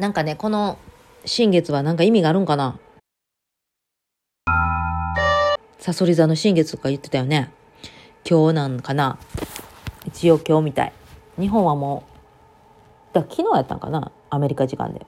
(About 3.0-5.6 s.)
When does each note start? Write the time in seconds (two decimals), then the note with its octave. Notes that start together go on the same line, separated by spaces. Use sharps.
4.47 E2 G5 A5 B5 E6 F6 D#7
5.16 D5 A#6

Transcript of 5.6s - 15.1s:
サソリ座の新月とか言ってたよね。今日なんかな一応今日みたい。日本はもうだ昨日やったんかな？アメリカ時間で。